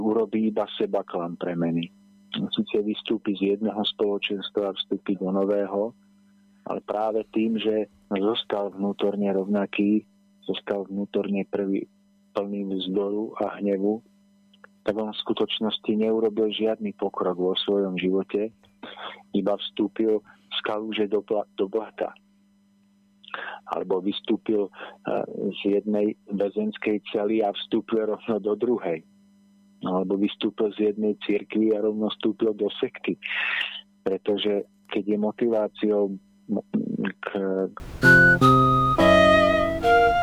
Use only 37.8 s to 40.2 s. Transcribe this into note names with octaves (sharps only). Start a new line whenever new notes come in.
C3 F3 F#6
C3 D#6
F#2 C#4 E4 D#5 E5
A#4 F5